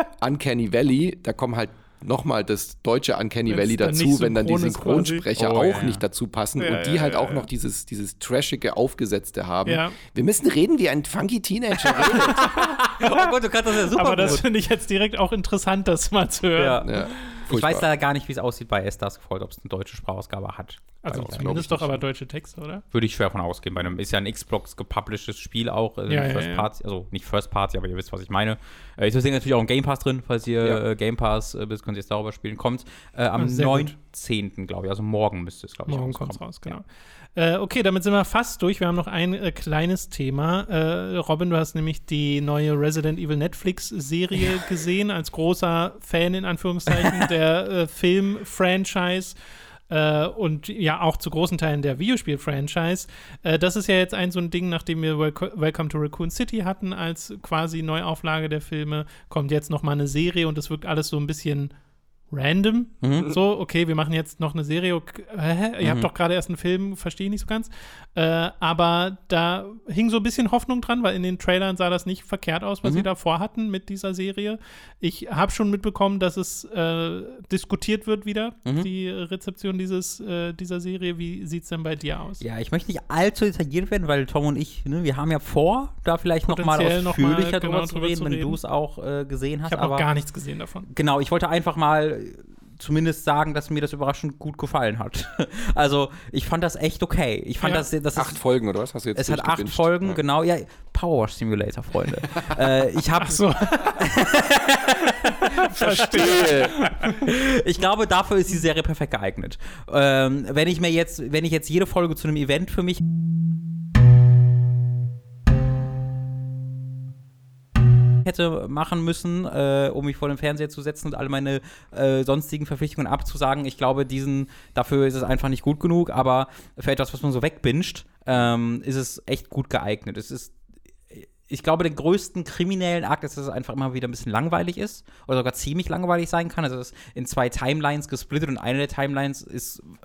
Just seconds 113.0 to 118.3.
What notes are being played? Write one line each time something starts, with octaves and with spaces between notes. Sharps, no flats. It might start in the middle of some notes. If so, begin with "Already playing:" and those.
Already playing: E3
B2
C3
B2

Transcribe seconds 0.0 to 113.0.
Uncanny Valley, da kommen halt nochmal das deutsche Uncanny Wenn's Valley dazu, wenn dann die Synchronsprecher. Oh, auch ja. nicht dazu passen Ja, und die ja, halt ja, auch ja. noch dieses, dieses trashige, aufgesetzte haben. Ja. Wir müssen reden wie ein funky Teenager redet. oh Gott, du kannst das ja super Aber das finde ich jetzt direkt auch interessant, das mal zu hören. Ja. Ja, Ich weiß furchtbar. leider gar nicht, wie es aussieht bei S Dusk Falls, ob es eine deutsche Sprachausgabe hat. Also ich zumindest doch aber deutsche Texte, oder? Würde ich schwer von ausgehen. Bei einem ist ja ein Xbox gepublishedes Spiel auch, äh, Ja, First ja. Party, also nicht First Party, aber ihr wisst, was ich meine. Äh, ist deswegen natürlich auch ein Game Pass drin, falls ihr Ja. äh, Game Pass äh, bist, könnt ihr jetzt darüber spielen. Kommt äh, am Ah, sehr gut. 19. glaube ich, also morgen müsste es, glaube ich, Morgen kommt raus, genau. Äh, okay, damit sind wir fast durch. Wir haben noch ein äh, kleines Thema. Äh, Robin, du hast nämlich die neue Resident Evil Netflix-Serie gesehen, als großer Fan in Anführungszeichen der äh, Film-Franchise. Äh, und ja auch zu großen Teilen der Videospiel-Franchise. Äh, das ist ja jetzt ein so ein Ding, nachdem wir Welco Welcome to Raccoon City hatten als quasi Neuauflage der Filme, kommt jetzt noch mal eine Serie und es wirkt alles so ein bisschen random. Mhm. So, okay, wir machen jetzt noch eine Serie. Hä? Ihr habt doch gerade erst einen Film, verstehe ich nicht so ganz. Äh, aber da hing so ein bisschen Hoffnung dran, weil in den Trailern sah das nicht verkehrt aus, was sie da vorhatten mit dieser Serie. Ich habe schon mitbekommen, dass es äh, diskutiert wird wieder, die Rezeption dieses, äh, dieser Serie. Wie sieht es denn bei dir aus? Ja, ich möchte nicht allzu detailliert werden, weil Tom und ich, ne, wir haben ja vor, da vielleicht nochmal Potenziell noch mal, ausführlicher genau, drüber zu drüber reden, zu wenn reden. du es auch äh, gesehen hast. Ich habe noch gar nichts gesehen davon. Genau, ich wollte einfach mal zumindest sagen, dass mir das überraschend gut gefallen hat. also, ich fand das echt okay. Ich fand Ja. das, das Acht ist, Folgen, oder was? Hast du jetzt es hat acht durchgebinged? Folgen, Ja. genau. Ja, Power Wash Simulator, Freunde. äh, ich habe so. Verstehe. ich glaube, dafür ist die Serie perfekt geeignet. Ähm, wenn ich mir jetzt, wenn ich jetzt jede Folge zu einem Event für mich